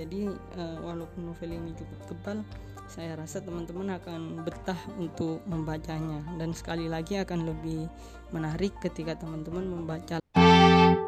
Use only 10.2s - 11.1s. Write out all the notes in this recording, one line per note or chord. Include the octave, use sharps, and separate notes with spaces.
F2 G4 A4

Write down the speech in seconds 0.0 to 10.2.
Jadi uh, walaupun novel ini cukup tebal saya rasa teman-teman akan betah untuk membacanya. Dan sekali lagi akan lebih menarik ketika teman-teman membaca